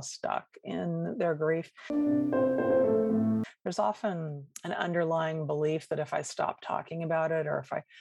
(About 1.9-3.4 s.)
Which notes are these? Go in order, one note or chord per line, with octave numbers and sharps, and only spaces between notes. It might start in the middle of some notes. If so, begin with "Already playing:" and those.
Already playing: A#3 D4 D5
C3
C3 C4 C5
A#3 C4 C5
C4 C5
A3 C4 A4
A2